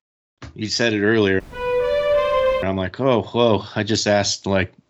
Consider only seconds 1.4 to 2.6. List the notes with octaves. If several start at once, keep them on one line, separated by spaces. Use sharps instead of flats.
B4
D5
C5